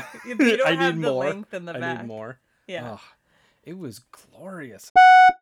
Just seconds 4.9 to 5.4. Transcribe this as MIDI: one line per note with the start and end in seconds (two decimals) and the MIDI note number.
4.96 5.29 78